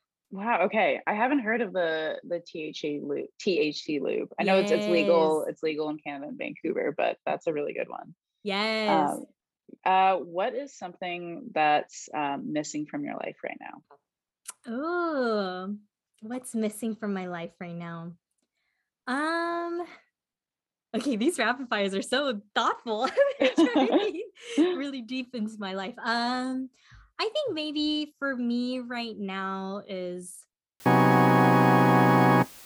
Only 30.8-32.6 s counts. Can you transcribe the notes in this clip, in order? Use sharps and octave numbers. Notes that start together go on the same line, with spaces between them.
C3 F#3 B3 D#4 G#5 C#6